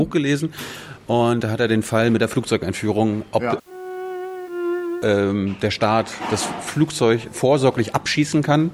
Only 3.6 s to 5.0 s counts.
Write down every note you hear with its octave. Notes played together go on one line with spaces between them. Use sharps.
F#4
F4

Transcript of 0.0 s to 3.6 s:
Buch gelesen und da hat er den Fall mit der Flugzeugentführung, ob ja.